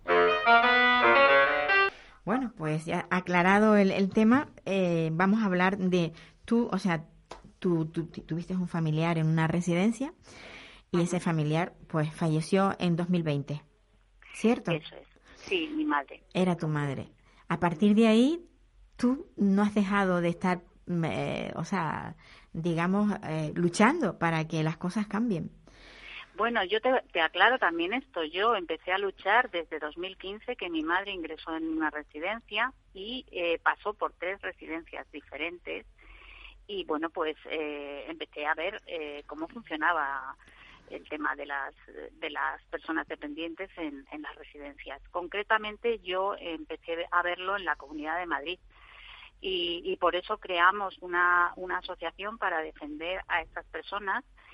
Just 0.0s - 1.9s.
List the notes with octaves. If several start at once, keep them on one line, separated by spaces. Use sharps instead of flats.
F2
D#5
A#3
B3
A#2
C#4
C#3
D3
G4